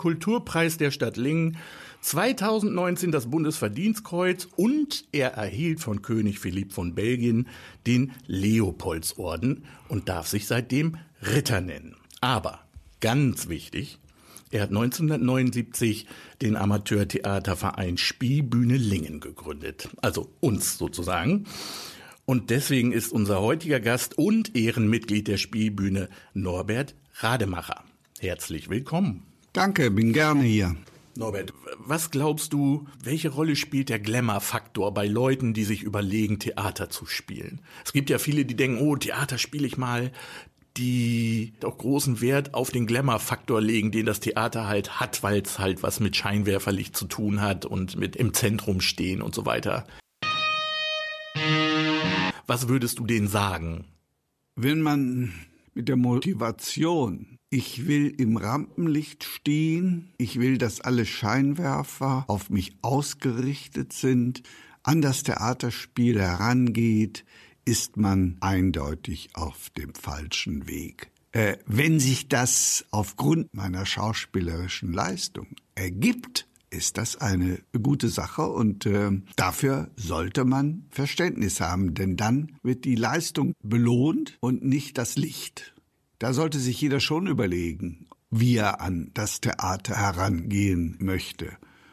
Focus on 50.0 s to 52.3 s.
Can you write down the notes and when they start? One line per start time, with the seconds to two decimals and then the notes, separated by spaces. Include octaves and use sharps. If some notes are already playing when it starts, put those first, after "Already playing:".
50.23 D#5
51.36 D#3
52.05 F#2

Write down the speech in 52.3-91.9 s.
Was würdest du denen sagen? Wenn man mit der Motivation ich will im Rampenlicht stehen, ich will, dass alle Scheinwerfer auf mich ausgerichtet sind, an das Theaterspiel herangeht, ist man eindeutig auf dem falschen Weg. Äh, wenn sich das aufgrund meiner schauspielerischen Leistung ergibt, ist das eine gute Sache und äh, dafür sollte man Verständnis haben, denn dann wird die Leistung belohnt und nicht das Licht. Da sollte sich jeder schon überlegen, wie er an das Theater herangehen möchte.